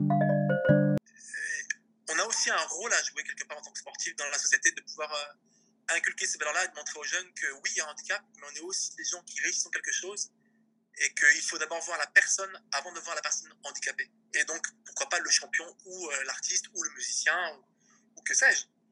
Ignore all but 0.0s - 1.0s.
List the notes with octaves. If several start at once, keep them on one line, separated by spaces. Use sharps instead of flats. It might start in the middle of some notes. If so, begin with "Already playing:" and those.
Already playing: D3 G3 D4
F5
D#5
D5
C5
C5
D3 G3 D4 D5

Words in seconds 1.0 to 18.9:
on a aussi un rôle à jouer quelque part en tant que sportif dans la société, de pouvoir euh, inculquer ces valeurs-là et de montrer aux jeunes que oui, il y a un handicap, mais on est aussi des gens qui réussissent quelque chose et qu'il faut d'abord voir la personne avant de voir la personne handicapée. Et donc, pourquoi pas le champion ou euh, l'artiste ou le musicien ou, que sais-je